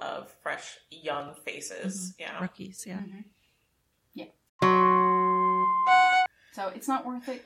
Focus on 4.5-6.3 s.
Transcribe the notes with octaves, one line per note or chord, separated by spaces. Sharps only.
F#3 C6
F#5